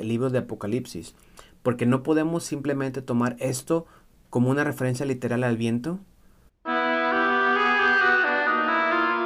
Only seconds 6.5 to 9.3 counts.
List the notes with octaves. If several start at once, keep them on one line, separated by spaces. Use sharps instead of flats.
B3 E4
G4
G#4
G4
F#4
D4
A#3 D#4
E4
F4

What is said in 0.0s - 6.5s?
el libro de Apocalipsis, porque no podemos simplemente tomar esto como una referencia literal al viento.